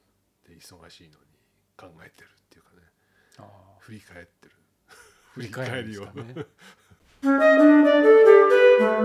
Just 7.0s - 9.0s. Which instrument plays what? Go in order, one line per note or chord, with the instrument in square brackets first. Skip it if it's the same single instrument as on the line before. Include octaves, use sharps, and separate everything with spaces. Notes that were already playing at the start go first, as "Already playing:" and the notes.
[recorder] C#4
D#5
D4
D5
A4
G4
B4
A3